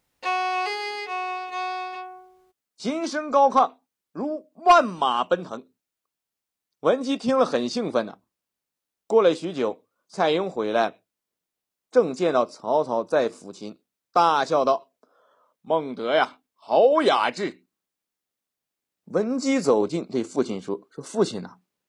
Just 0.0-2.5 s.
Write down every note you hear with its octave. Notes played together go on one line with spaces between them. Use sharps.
F#4
G#4
F#4
F#4